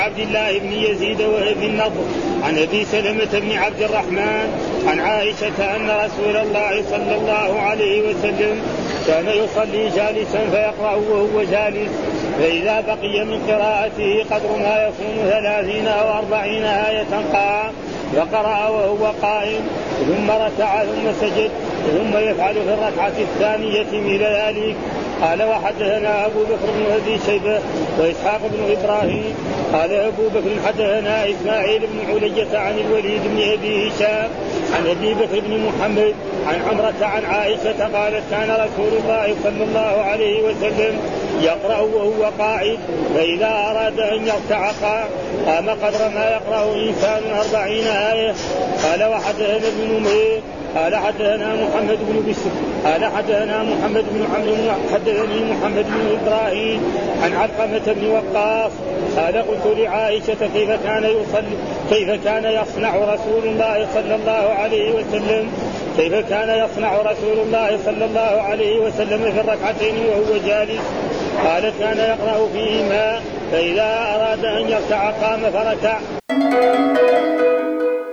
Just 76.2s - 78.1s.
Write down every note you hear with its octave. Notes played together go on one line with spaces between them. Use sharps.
C#4 E5
F5
E4 G#4 B4 F#5
F5
C#4 E5
E4 G#4 B4 D#5
F5
D#4 E5
G#4 B4
D#4
G#4 B4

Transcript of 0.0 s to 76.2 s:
عبد الله بن يزيد وابن النضر عن أبي سلمة بن عبد الرحمن عن عائشة أن رسول الله صلى الله عليه وسلم كان يصلي جالسا فيقرأ وهو جالس. فإذا بقي من قراءته قدر ما يكون ثلاثين أو أربعين آية قام فقرأ وهو قائم. ثم ركع ثم سجد ثم يفعل في الركعة الثانية مثل ذلك. قال وحدثنا أبو بكر بن أبي شيبة وإسحاق بن إبراهيم. قال أبو بكر حدثنا إسماعيل بن علية عن الوليد بن أبي هشام. عن أبي بكر بن محمد عن عمرة عن عائشة قالت كان رسول الله صلى الله عليه وسلم يقرأ وهو قاعد فإذا أراد أن يركع قام. قدر ما يقرأ إنسان أربعين آية. قال وحدثنا ابن نمير قال حدثنا محمد بن بشر قال حدثنا محمد بن عمرو حدثني محمد بن إبراهيم عن علقمة بن وقاص قال قلت لعائشة كيف كان يصلي كيف كان يصنع رسول الله صلى الله عليه وسلم؟ كيف كان يصنع رسول الله صلى الله عليه وسلم في الركعتين وهو جالس؟ قالت كان يقرأ فيهما فإذا أراد أن يركع قام فركع.